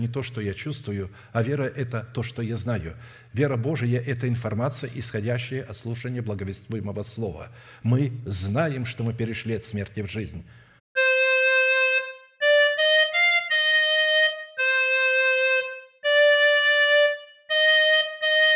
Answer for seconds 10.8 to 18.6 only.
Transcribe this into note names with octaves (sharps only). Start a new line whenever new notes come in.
C5
D5
D#5
F5
D#5
C5
D5
D#5
D#5